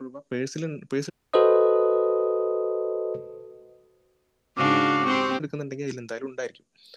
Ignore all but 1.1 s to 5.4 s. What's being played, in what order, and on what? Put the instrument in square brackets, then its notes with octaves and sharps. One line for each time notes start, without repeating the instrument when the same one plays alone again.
[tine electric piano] F#4 A4 B4 C5 D#5 D#6
[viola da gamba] G#2 C#3 D4 [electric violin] F#4 F5 [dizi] D6
[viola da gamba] C4 G4 [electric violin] C6 C#6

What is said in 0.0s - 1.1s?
രൂപ പേഴ്സിൽ പേഴ്സ്